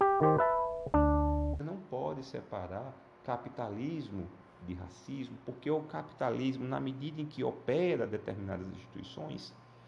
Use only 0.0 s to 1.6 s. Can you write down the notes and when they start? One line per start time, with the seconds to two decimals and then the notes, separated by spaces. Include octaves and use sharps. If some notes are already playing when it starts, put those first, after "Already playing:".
0.01 G4
0.21 D#3 G4 C5
0.38 B4 E5 A5
0.94 D2 D4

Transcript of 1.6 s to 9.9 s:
não pode separar capitalismo de racismo, porque o capitalismo, na medida em que opera determinadas instituições,